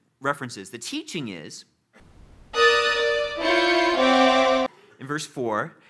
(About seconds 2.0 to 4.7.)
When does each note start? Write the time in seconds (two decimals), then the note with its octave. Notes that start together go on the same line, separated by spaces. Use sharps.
2.55 A#4 D5 D#6 E6 F#6 A6
2.95 D5
3.41 E4 F4 C#5 G6 C#7
3.98 C4 C#5 E5 F#5 G5 D6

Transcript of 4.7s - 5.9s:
in verse 4,